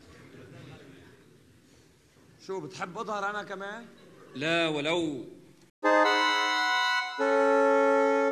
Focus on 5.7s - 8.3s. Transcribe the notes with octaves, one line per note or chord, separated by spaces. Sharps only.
D#4 G#4 C5 A5
F#5 B5 C6 E6
C#4 A4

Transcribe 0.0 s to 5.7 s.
شو بتحب أظهر أنا كمان؟ لا ولو.